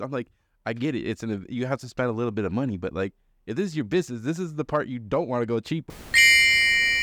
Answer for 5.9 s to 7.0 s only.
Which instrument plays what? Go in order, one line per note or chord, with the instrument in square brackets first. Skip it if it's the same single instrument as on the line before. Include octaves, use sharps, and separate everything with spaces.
[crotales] A#6 C7 D7 F#7